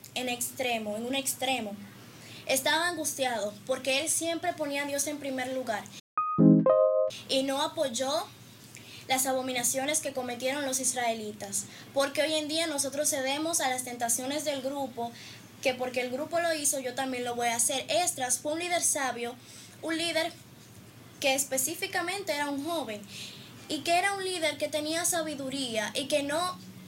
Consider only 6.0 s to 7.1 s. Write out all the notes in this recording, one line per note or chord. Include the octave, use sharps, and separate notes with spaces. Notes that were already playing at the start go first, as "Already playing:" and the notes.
D#6
E3 G#3 C4 D#4
C5 D#5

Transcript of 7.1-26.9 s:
y no apoyó las abominaciones que cometieron los israelitas. Porque hoy en día nosotros cedemos a las tentaciones del grupo, que porque el grupo lo hizo, yo también lo voy a hacer. Estras fue un líder sabio, un líder que específicamente era un joven y que era un líder que tenía sabiduría y que no